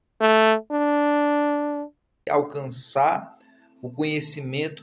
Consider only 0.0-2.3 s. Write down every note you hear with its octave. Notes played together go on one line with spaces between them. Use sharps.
A3
D4